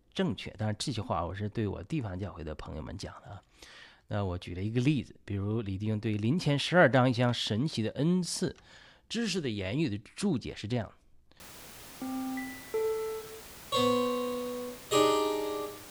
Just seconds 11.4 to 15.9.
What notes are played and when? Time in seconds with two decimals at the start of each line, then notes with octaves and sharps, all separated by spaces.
12.02 C4
12.37 B6
12.74 A4
13.72 B3 C5 C#5
14.91 D4 D#4 G4 G#4 D#5